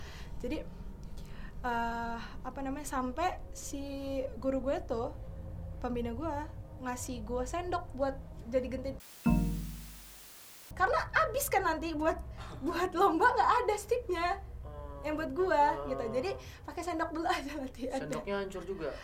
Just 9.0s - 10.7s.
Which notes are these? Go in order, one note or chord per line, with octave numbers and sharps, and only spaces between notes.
G1 D#3 F3 A#3 E7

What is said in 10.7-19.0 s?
Karena abis kan nanti buat buat lomba nggak ada sticknya yang buat gue Oh. gitu. Jadi pakai sendok dulu aja latihan Sendoknya hancur juga.